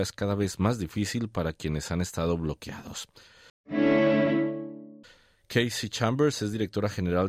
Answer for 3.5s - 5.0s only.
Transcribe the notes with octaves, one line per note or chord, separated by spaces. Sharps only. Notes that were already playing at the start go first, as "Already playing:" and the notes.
D3 A3 C#4 E4